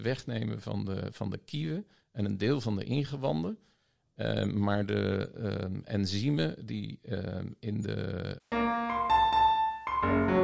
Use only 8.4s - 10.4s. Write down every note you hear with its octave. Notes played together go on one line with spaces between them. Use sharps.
A#3
C6
A5
A5
C6
F#1
F#3